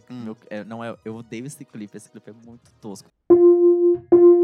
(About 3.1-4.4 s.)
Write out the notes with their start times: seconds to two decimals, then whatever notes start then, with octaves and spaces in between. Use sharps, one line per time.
3.30 F4
4.12 F4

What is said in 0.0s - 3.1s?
Hum. Meu- é, não é, eu odeio esse clipe, esse clipe é muito tosco.